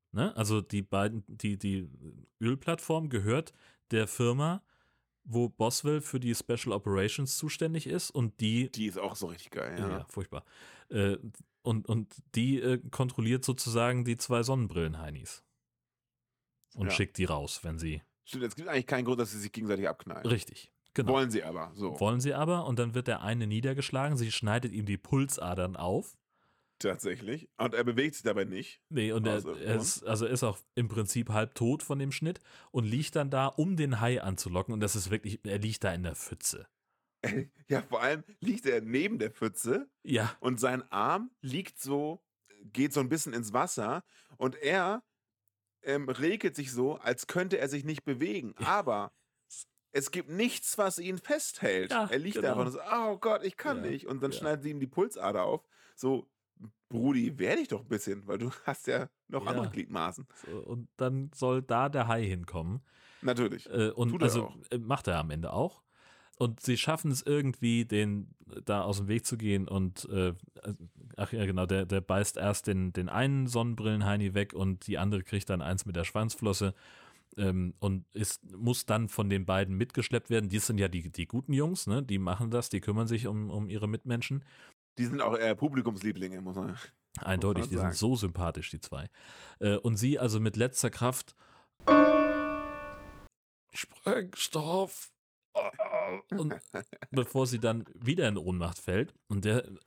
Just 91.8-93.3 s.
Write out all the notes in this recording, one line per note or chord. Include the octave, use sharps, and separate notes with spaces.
D4 D#4 C5 C#6